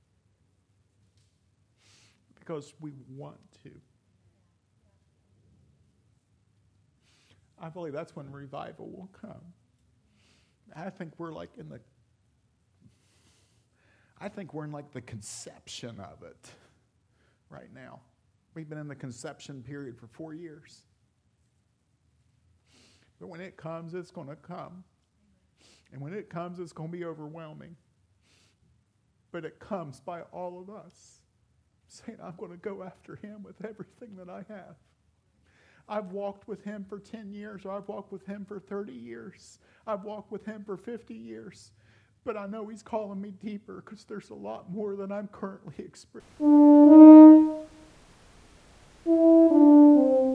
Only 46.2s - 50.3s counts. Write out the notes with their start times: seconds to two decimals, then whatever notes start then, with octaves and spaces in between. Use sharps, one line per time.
46.41 D4
46.86 D#4
49.07 E4
49.50 D4
49.96 C4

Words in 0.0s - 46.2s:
because we want to. I believe that's when revival will come. I think we're like in the I think we're in like the conception of it right now. We've been in the conception period for 4 years. But when it comes, it's going to come. And when it comes, it's going to be overwhelming. But it comes by all of us saying, I'm going to go after him with everything that I have. I've walked with him for 10 years, or I've walked with him for 30 years. I've walked with him for 50 years. But I know he's calling me deeper because there's a lot more than I'm currently